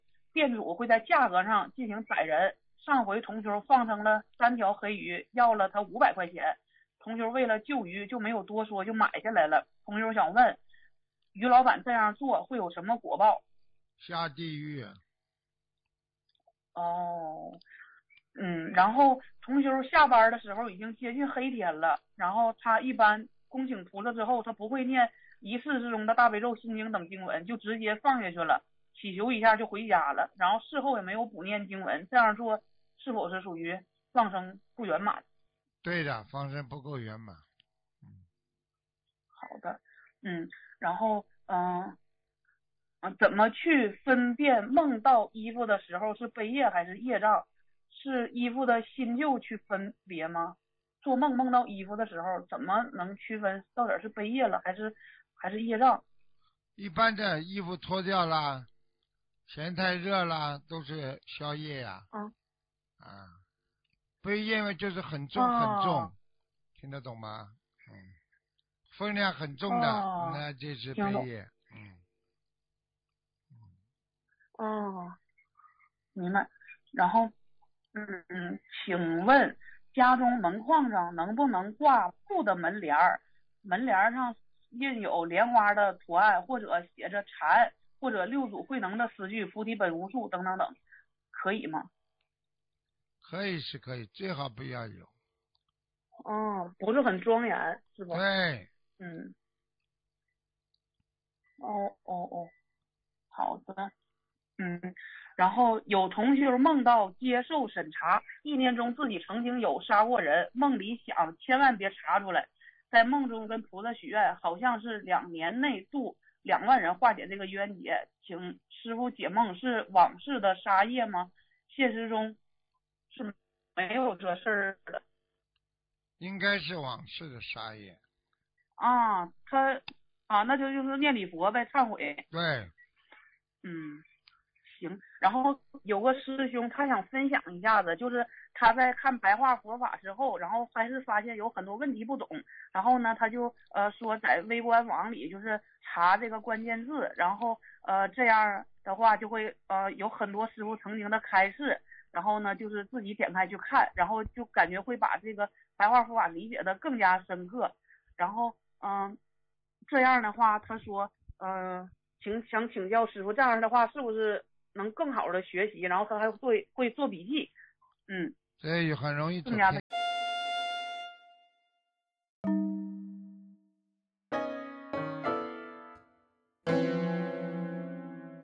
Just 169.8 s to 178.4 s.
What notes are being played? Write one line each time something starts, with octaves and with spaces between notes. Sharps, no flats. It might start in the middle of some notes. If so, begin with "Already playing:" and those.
F5
G3 D#4
B3 C#4 D#5 G#5
D#3 C#4
B3 E4 A4 D5 E5 F5
E3 F3 C4 C#4 B4